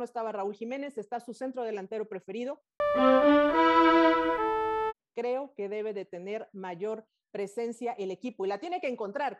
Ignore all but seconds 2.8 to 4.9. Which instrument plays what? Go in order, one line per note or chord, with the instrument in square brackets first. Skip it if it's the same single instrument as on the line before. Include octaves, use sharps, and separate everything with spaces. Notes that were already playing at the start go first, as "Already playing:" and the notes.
Already playing: [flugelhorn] D5
[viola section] C4
D4
[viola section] E4 [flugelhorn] B4
[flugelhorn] A4